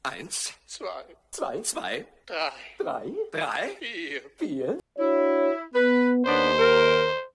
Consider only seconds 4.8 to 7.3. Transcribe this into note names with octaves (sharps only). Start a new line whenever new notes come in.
D4 E4 F#4 C#5
B3 B4
D#2 B3 C#4 D4 C5
A#4